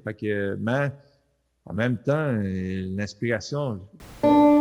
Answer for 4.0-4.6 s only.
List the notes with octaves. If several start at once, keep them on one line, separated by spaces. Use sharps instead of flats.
D4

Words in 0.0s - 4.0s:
Fait que, mais en même temps, l'inspiration,